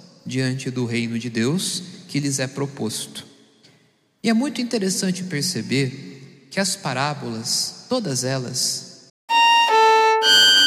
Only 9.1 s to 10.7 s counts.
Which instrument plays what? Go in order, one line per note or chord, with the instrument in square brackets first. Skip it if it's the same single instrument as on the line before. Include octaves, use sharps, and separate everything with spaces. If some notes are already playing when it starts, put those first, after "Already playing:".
[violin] A#5
A4
F#6 G6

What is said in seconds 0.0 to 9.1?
diante do reino de Deus que lhes é proposto. E é muito interessante perceber que as parábolas, todas elas,